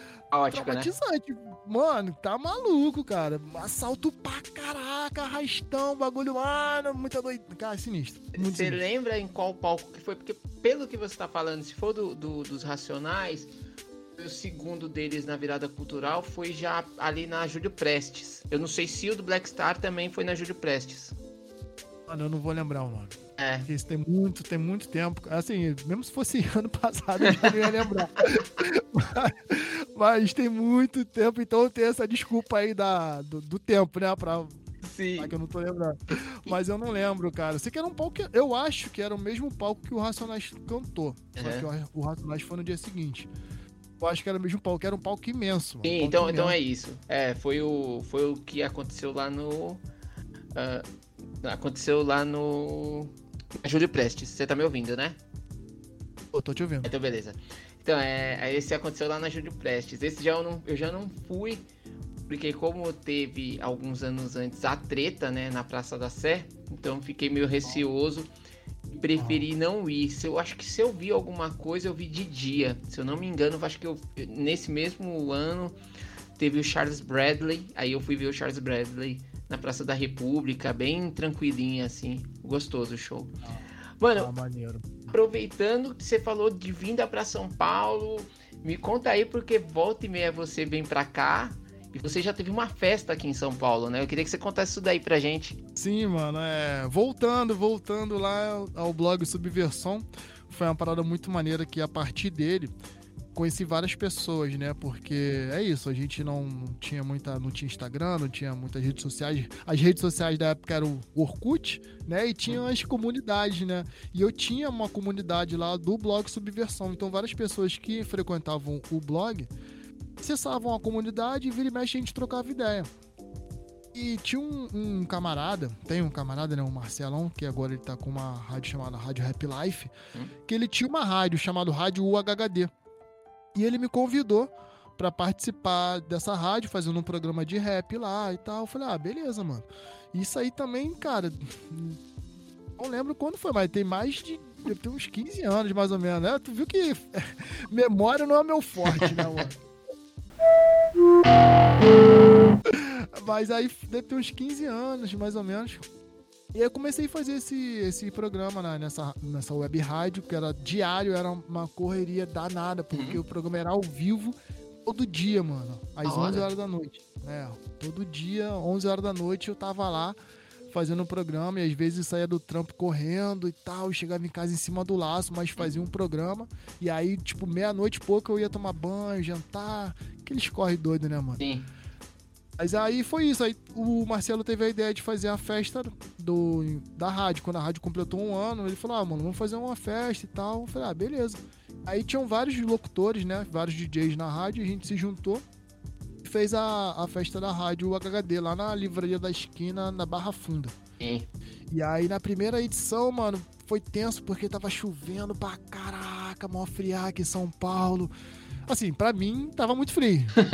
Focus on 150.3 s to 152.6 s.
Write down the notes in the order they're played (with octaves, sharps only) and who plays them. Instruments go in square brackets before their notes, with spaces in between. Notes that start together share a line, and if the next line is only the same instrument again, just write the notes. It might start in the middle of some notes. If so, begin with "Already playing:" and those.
[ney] E5
F4
[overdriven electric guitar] E2 B2 [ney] F5
[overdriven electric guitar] G#2 C3 [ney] A4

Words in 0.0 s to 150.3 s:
Ótimo, né? traumatizante. Mano, tá maluco, cara. Assalto pra caraca, arrastão, bagulho, mano, muita doida. Cara, é sinistro. Você lembra em qual palco que foi? Porque pelo que você tá falando, se for do, do- dos Racionais, o segundo deles na virada cultural foi já ali na Júlio Prestes. Eu não sei se o do Black Star também foi na Júlio Prestes. Mano, eu não vou lembrar o nome. É. Porque Isso tem muito, tem muito tempo. Assim, mesmo se fosse ano passado, eu já não ia lembrar. mas, mas tem muito tempo, então tem essa desculpa aí da, do, do tempo, né? Pra, Sim. que eu não tô lembrando. Mas eu não lembro, cara. Eu sei que era um palco que. Eu acho que era o mesmo palco que o Racionais cantou. Só Uhum. que o, o Racionais foi no dia seguinte. Eu acho que era o mesmo palco, era um palco imenso. mano. Sim, Um então, palco então é imenso. isso. É, foi o, foi o que aconteceu lá no. ah, aconteceu lá no. Júlio Prestes. Você tá me ouvindo, né? Eu tô te ouvindo. Então, beleza. Então, é, esse aconteceu lá na Júlio Prestes. Esse já eu, não, eu já não fui, porque como teve alguns anos antes a treta, né, na Praça da Sé, então fiquei meio receoso preferi não ir. Se eu acho que se eu vi alguma coisa, eu vi de dia. Se eu não me engano, eu acho que eu, nesse mesmo ano teve o Charles Bradley, aí eu fui ver o Charles Bradley na Praça da República, bem tranquilinha assim, gostoso o show. Mano, Ah, aproveitando que você falou de vinda pra São Paulo, me conta aí porque volta e meia você vem pra cá e você já teve uma festa aqui em São Paulo, né? Eu queria que você contasse isso daí pra gente. Sim, mano, é. Voltando, voltando lá ao blog Subversão, foi uma parada muito maneira que a partir dele conheci várias pessoas, né? Porque é isso, a gente não tinha muita, não tinha Instagram, não tinha muitas redes sociais. As redes sociais da época eram o Orkut, né? E tinha as comunidades, né? E eu tinha uma comunidade lá do blog Subversão. Então várias pessoas que frequentavam o blog acessavam a comunidade e vira e mexe a gente trocava ideia. E tinha um, um camarada, tem um camarada, né, o Marcelão, que agora ele tá com uma rádio chamada Rádio Rap Life, que ele tinha uma rádio chamada Rádio UHD. E ele me convidou pra participar dessa rádio, fazendo um programa de rap lá e tal. Eu falei, ah, beleza, mano. Isso aí também, cara, não lembro quando foi, mas tem mais de. Deve ter uns 15 anos, mais ou menos, né? Tu viu que memória não é meu forte, né, mano?